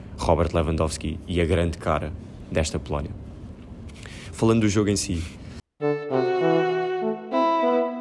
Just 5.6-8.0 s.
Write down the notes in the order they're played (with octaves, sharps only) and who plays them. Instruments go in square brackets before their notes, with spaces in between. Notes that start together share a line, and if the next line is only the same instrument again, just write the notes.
[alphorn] D3 [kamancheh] A4
[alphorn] C3 [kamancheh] F#4
[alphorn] E3
A3
[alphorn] C4 [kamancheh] E4
[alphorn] B3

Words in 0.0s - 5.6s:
Robert Lewandowski e a grande cara desta Polónia. Falando do jogo em si,